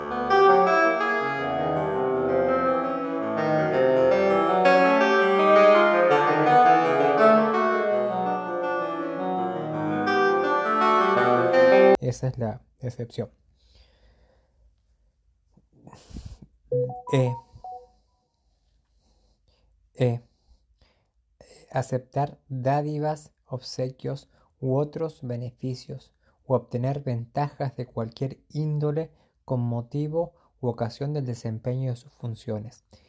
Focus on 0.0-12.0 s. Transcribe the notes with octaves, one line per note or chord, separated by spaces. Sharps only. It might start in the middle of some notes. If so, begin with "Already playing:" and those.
Already playing: D2
B3
G4
F#3
E4
A#3
G#4
C#3
E2
D#3
G2
C3
E2
F3
C4
E3
C#4
E3
A2
D#3
F#2
C3
F2
G3
E3
F#3
C#4
A3
G4
G3
D#4
G#3
F4
F3
D3
D#3
B3
E3
C#3
D3
A3
A#3
F#4
G#3
B2
F#3
D4
F3
D4
E3
C#4
F#3
A#2
D#3
G#2
B3
G4
F3
D4
A3
F#4
G3
B2
F3
C4
G3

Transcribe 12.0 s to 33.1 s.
Esa es la excepción. E. e. Aceptar dádivas, obsequios u otros beneficios o obtener ventajas de cualquier índole con motivo u ocasión del desempeño de sus funciones.